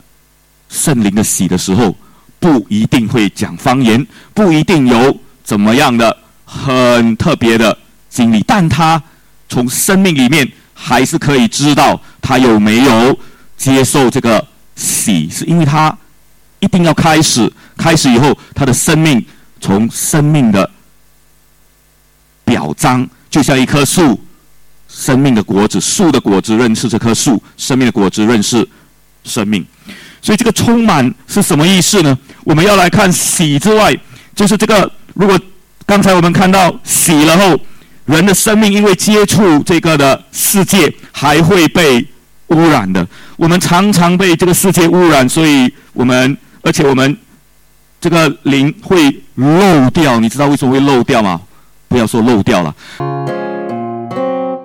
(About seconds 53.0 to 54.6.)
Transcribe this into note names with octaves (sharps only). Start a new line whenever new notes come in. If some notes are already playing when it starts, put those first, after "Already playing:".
Already playing: C#3 F4
F3 G#3 C#4
A#2
F#3
C4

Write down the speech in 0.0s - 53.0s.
圣灵的喜的时候，不一定会讲方言，不一定有。怎么样的很特别的经历，但他从生命里面还是可以知道他有没有接受这个喜，是因为他一定要开始，开始以后他的生命从生命的表彰，就像一棵树，生命的果子，树的果子认识这棵树，生命的果子认识生命，所以这个充满是什么意思呢？我们要来看喜之外，就是这个。如果刚才我们看到喜了后，人的生命因为接触这个的世界还会被污染的。我们常常被这个世界污染，所以我们而且我们这个灵会漏掉。你知道为什么会漏掉吗？不要说漏掉了，